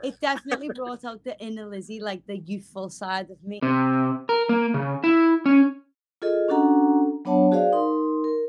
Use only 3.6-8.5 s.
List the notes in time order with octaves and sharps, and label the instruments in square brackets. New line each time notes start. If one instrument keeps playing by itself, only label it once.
[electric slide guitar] C3
A#4
A#3
C#3
E4
C#4
[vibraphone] F4 G#4 A4 D#5
C#4 D4 F#4 A4 F#5 A#5
F#3 B3 D4 C#5 F#5 A5
F#4 G#4 C5 D5 F5
D#4 A#4 C6
A#4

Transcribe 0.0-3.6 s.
it definitely brought out the inner Lizzy, like the youthful side of me.